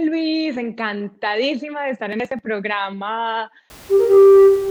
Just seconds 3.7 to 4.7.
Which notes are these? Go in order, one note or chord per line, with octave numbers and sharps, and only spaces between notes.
G4
A#4
G4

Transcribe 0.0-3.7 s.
Luis, encantadísima de estar en este programa